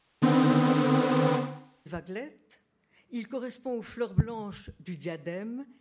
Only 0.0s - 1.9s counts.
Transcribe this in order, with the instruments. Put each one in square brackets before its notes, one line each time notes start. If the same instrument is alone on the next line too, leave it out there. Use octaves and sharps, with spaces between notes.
[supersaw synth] D3 D#3 B3 C4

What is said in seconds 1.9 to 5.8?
vaguelettes, il correspond aux fleurs blanches du diadème